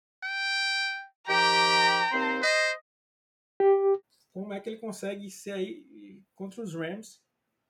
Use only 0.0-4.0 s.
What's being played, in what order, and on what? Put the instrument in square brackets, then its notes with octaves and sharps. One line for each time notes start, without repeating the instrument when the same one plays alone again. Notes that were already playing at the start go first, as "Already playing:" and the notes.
[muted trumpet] G5
[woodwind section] D#3 F3 G4 [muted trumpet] G5 [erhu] A#5
[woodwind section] D#2 C4 C5
[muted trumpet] C5 [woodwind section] D#5
[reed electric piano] G4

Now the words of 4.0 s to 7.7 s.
como é que ele consegue ser aí contra os Rams.